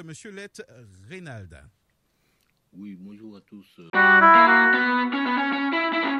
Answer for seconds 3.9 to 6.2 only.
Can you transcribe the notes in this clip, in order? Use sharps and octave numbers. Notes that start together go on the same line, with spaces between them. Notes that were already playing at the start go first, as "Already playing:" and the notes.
G3 F#4
E4
A#3
F#4
B3
C#4
B3
C#4
C#4
E4
E4
C#4